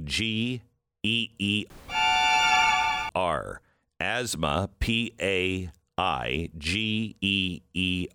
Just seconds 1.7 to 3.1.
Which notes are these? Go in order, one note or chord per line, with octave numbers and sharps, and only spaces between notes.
F#5 A5 D6 F6